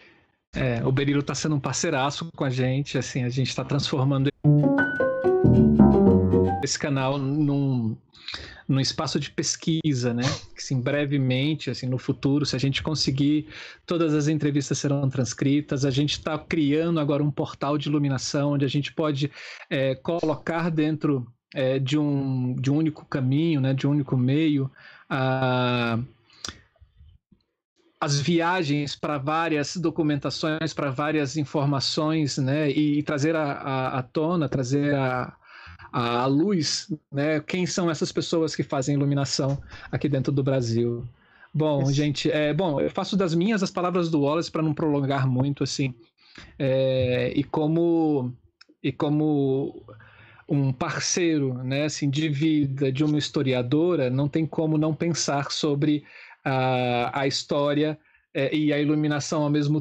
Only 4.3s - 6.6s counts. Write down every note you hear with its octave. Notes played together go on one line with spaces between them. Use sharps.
D3
C#4
F#6
C5
F#4
E1
D2
C#2
G3
F#2
F#2
G5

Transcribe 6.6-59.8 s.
esse canal num, num espaço de pesquisa, né? Que assim, brevemente, assim, no futuro, se a gente conseguir, todas as entrevistas serão transcritas. A gente está criando agora um portal de iluminação onde a gente pode é, colocar dentro é, de, um, de um único caminho, né? De um único meio. A, as viagens para várias documentações, para várias informações, né, e, e trazer a, a, a, tona, trazer a, a, luz, né, quem são essas pessoas que fazem iluminação aqui dentro do Brasil. Bom, gente, é, bom, eu faço das minhas as palavras do Wallace para não prolongar muito, assim, é, e como e como um parceiro, né, assim, de vida de uma historiadora, não tem como não pensar sobre a, a história é, e a iluminação ao mesmo